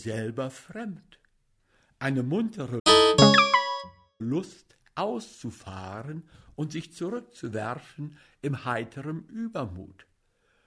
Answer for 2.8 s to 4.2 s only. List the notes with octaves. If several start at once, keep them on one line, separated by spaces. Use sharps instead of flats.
D#4 E4 A4
C#3 G#3 C#5
D6 G#6
B5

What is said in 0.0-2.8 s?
selber fremd. eine muntere